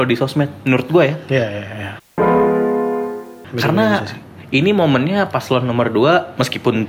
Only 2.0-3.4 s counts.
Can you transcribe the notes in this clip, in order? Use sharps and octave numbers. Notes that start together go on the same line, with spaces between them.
F3 G#3 B3 F4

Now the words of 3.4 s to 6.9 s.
Karena ini momennya paslon nomor 2 meskipun